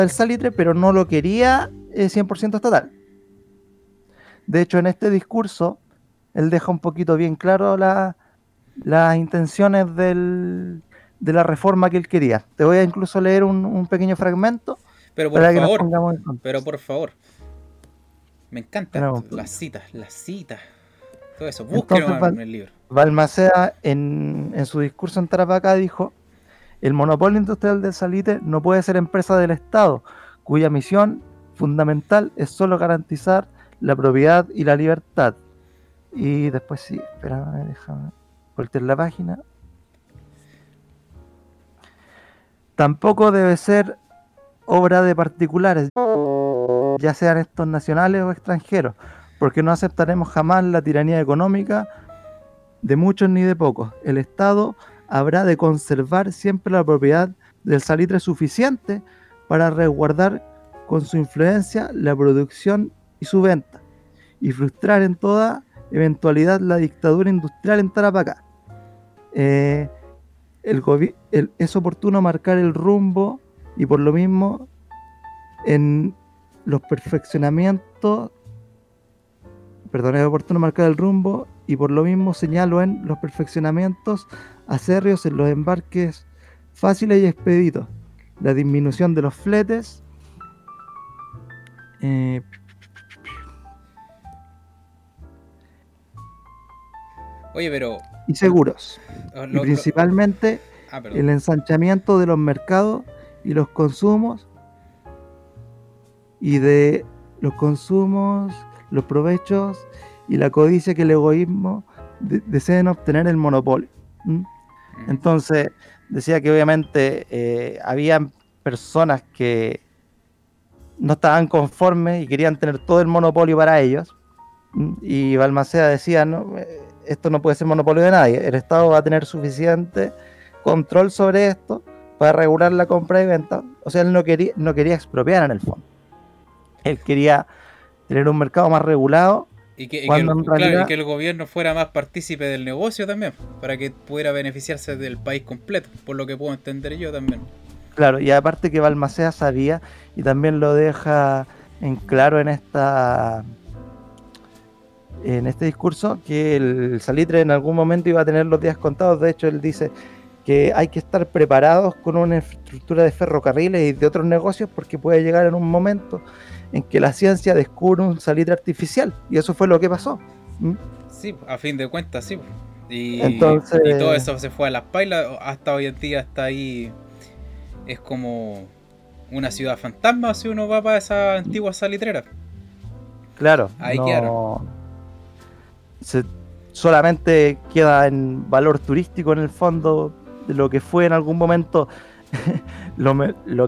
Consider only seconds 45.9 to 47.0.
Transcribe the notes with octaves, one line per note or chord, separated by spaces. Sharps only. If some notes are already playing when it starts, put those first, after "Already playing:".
B3
A3
D3
C#3
B2
B2
C#3